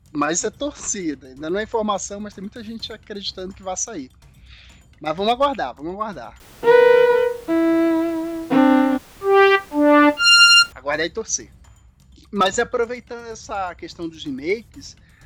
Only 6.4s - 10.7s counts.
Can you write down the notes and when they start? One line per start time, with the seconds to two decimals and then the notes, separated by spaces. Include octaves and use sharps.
6.64 A#4 B4
7.48 E4
8.50 C4 D4
9.23 G4
9.73 D4
10.19 F6